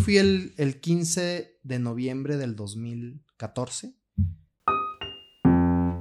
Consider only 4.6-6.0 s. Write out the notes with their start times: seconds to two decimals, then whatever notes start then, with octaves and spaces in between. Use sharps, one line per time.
4.68 D#6
5.01 F7
5.45 F2